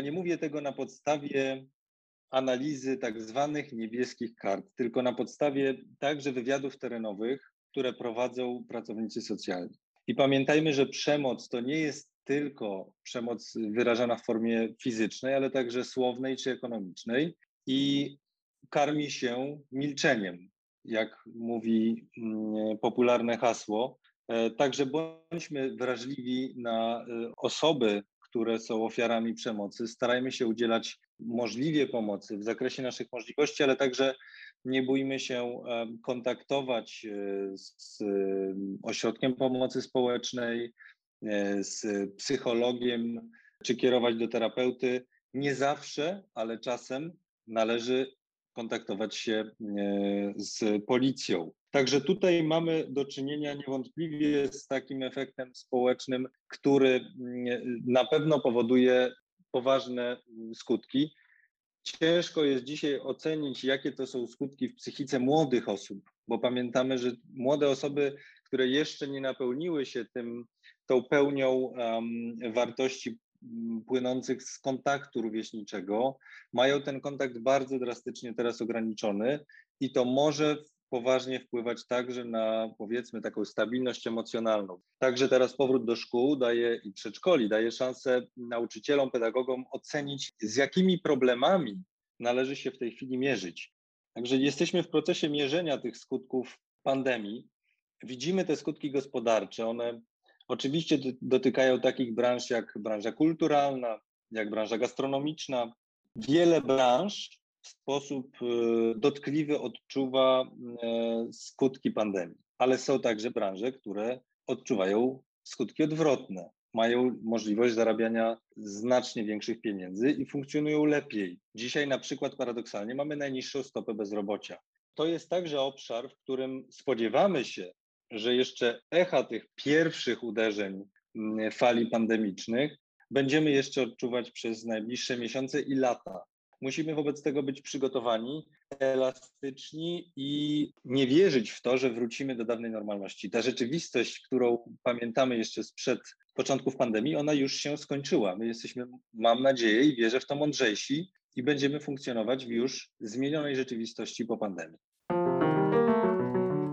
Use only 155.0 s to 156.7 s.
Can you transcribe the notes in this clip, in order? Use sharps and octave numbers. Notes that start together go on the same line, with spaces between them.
F3
C3
D#3
G3
A#3
A3
F#3
B2
F#3
D3